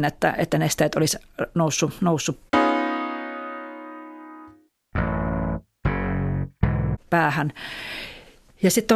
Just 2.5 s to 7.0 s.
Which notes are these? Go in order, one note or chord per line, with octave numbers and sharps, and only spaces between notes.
B3 C#4 D#4 F4 G#4
A1 F#2
F#1 C#3
B1 G#2 D3 E3